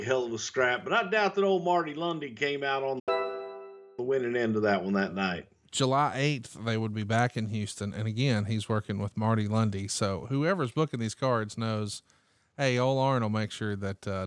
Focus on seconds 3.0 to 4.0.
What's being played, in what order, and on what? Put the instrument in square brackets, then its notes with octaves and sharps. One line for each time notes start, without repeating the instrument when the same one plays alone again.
[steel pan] G4 B4 E5 E6